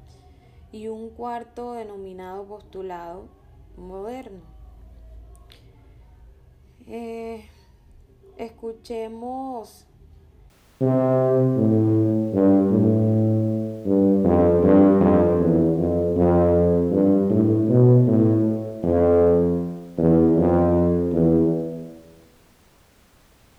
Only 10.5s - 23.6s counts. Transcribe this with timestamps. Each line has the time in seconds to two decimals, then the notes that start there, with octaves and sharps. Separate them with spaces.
10.81 C3
11.57 A2
12.34 G2
12.71 A2
13.86 G2
14.24 F2
14.63 G2
15.00 F2
15.39 E2
15.77 F2
16.16 F2
16.92 G2
17.30 A2
17.69 B2
18.07 A2
18.83 F2
19.97 E2
20.37 F2
21.13 E2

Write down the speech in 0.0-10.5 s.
Y un cuarto denominado postulado moderno. Eh, escuchemos